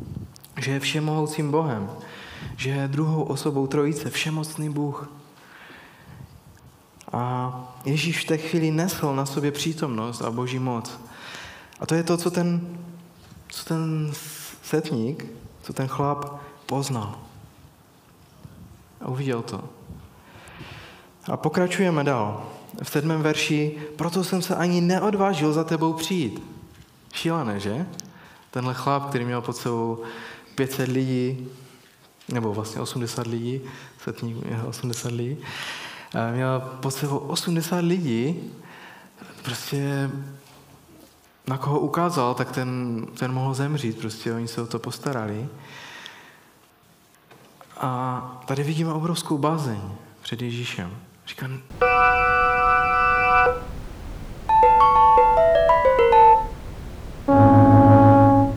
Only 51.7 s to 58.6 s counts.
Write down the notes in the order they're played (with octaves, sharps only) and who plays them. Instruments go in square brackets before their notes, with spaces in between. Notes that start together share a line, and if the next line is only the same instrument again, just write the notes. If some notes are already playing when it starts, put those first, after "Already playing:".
[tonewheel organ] B4 F#5 D6 E6
[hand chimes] A5
B4
C#6
A5
B4
E5
D5
B5
C5
A#4
A5
[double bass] G#1 A2 [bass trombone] C#4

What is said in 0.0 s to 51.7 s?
Že je všemohoucím Bohem, že je druhou osobou trojice, všemocný Bůh. A Ježíš v té chvíli nesl na sobě přítomnost a boží moc. A to je to, co ten, co ten setník, co ten chlap poznal. A uviděl to. A pokračujeme dál v sedmém verši, proto jsem se ani neodvážil za tebou přijít. Šílené, že? Tenhle chlap, který měl pod sebou 500 lidí, nebo vlastně 80 lidí, setník měl 80 lidí, měl pod sebou 80 lidí, prostě na koho ukázal, tak ten, ten mohl zemřít, prostě oni se o to postarali. A tady vidíme obrovskou bázeň před Ježíšem. Říká,